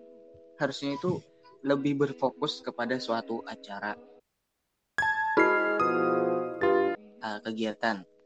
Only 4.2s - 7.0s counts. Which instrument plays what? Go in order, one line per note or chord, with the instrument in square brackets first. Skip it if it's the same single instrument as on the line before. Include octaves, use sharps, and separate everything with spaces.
[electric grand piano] A5 G#6
[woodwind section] G#3 F6 [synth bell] E4 F#4 G#4 [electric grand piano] B5 C7
[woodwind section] B2 F3 [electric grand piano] D#6
[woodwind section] G2 [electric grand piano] F4 A6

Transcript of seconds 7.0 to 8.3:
uh, kegiatan